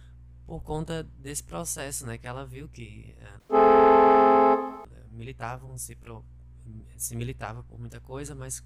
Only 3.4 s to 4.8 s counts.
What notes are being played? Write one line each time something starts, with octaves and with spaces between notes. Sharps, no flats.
A3 C4 G#4 A4